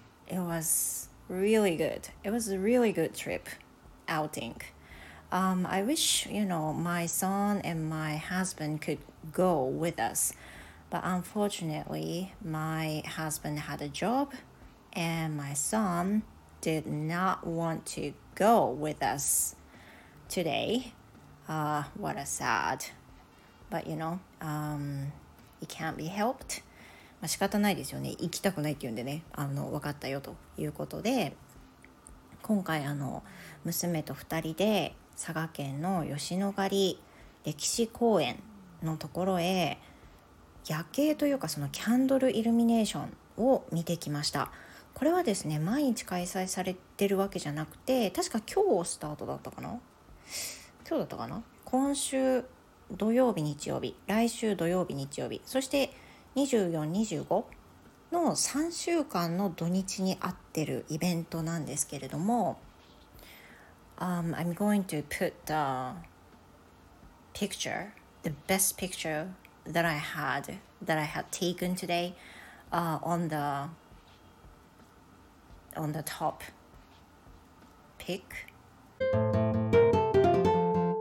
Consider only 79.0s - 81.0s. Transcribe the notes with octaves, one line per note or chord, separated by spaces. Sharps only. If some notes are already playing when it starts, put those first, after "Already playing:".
Already playing: C5
A2
A2
A2
C3 A#4
C3 A4
C3 G4
F4
F3 G4
A4
F3
F3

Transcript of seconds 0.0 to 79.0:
it was really good. It was a really good trip outing. Um, I wish, you know, my son and my husband could go with us. But unfortunately, my husband had a job and my son did not want to go with us today. Uh, what a sad. But you know, um, it can't be helped. まあ仕方ないですよね。行きたくないって言うんでね、あの、分かったよということで、今回あの 娘と2人で佐賀県の吉野ヶ里 歴史公園のところへ夜景というかそのキャンドルイルミネーションを見てきました。これはですね毎日開催されてるわけじゃなくて確か今日スタートだったかな？今日だったかな？今週土曜日日曜日。来週土曜日日曜日。そして2425 の3週間の土日に合ってるイベントなんですけれども、um, I'm going to put the picture, the best picture that I had, that I had taken today uh, on the on the top pick.